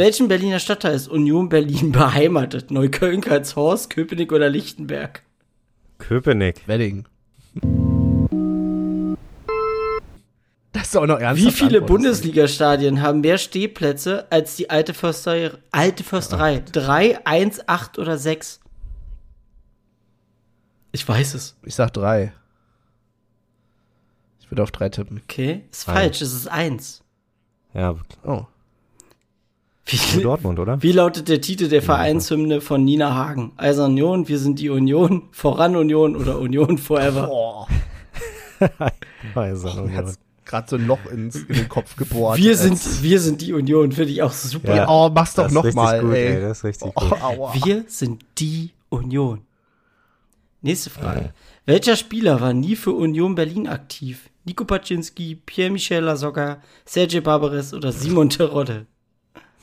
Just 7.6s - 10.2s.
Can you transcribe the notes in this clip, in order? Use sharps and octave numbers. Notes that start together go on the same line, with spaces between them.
E2 G#2 B2 E3 A#3 C4
F#3 D#4
A4 C6 E6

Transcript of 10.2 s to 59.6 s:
Das ist auch noch ernst. Wie viele Bundesliga-Stadien haben mehr Stehplätze als die alte Försterei? Alte Försterei. Drei, eins, acht oder sechs? Ich weiß es. Ich sag drei. Ich würde auf drei tippen. Okay, ist Eins. falsch. Es ist eins. Ja, Oh. Wie, Dortmund, oder? wie lautet der Titel der Vereinshymne von Nina Hagen? Eisern Union, wir sind die Union, Voran Union oder Union Forever? Boah. Weiß er gerade so ein Loch ins, in den Kopf gebohrt. Wir sind, wir sind die Union, finde ich auch super. Ja. Oh, mach's doch Das ist noch richtig mal, gut, ey. ey. Das ist richtig Oh, gut. aua. Wir sind die Union. Nächste Frage. Welcher Spieler war nie für Union Berlin aktiv? Nico Paczynski, Pierre-Michel Lasogga, Sergej Barbares oder Simon Terodde?